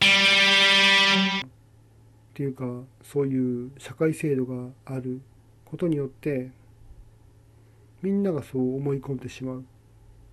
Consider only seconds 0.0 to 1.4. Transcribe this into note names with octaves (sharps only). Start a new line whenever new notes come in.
G3